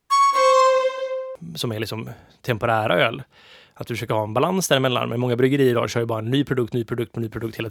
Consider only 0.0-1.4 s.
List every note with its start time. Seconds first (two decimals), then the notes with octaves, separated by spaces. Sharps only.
0.10 C#6
0.34 C5 C#6
0.53 C6